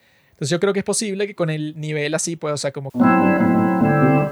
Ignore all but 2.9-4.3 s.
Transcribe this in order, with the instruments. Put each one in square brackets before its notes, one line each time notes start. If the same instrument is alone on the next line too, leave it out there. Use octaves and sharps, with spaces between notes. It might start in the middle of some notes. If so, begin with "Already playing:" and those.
[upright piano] B2
[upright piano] A2 [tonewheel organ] F#3 C4 E4
[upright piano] G2
[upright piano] A2 [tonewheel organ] F#3 C4 E4
[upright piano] B2
A2
[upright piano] A2 [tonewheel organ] D3 G3 C4 E4
[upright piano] C3